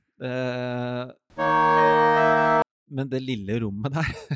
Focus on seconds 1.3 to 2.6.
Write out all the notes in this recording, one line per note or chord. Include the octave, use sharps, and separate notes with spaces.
D#3 A#3 D#4 C#5
D#5
E5
E5